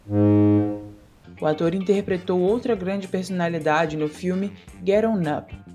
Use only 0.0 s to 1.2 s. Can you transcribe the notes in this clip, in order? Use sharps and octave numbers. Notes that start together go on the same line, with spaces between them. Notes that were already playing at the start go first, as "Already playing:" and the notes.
G#2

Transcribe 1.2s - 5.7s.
o ator interpretou outra grande personalidade no filme Get On Up.